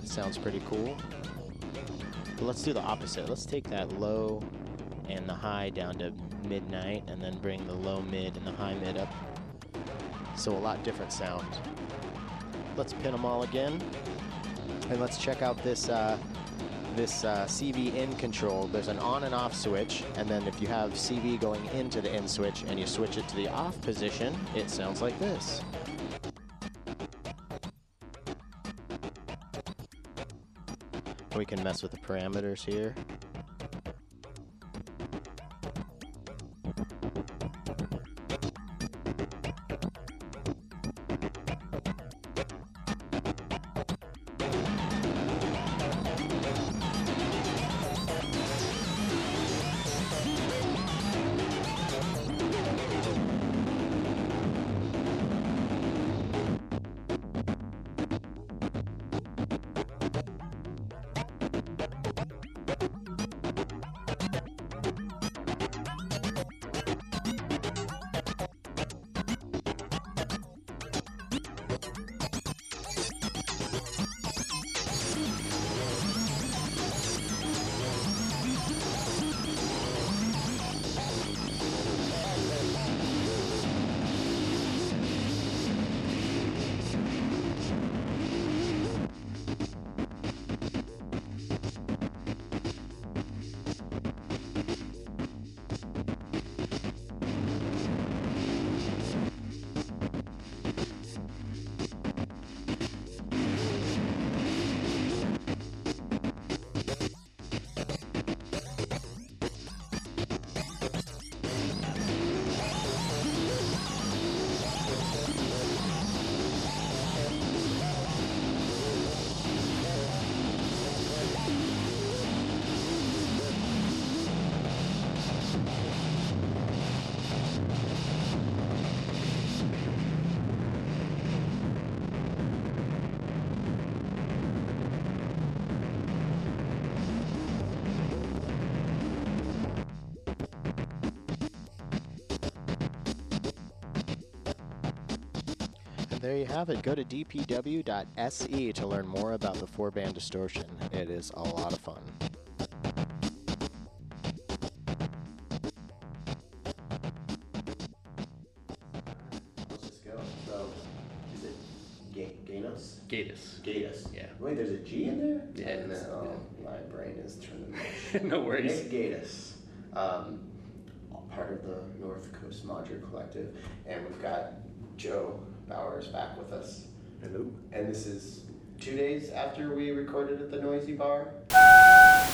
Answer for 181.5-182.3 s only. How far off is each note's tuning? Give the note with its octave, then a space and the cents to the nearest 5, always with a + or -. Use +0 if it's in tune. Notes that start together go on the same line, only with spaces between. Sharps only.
F#5 +20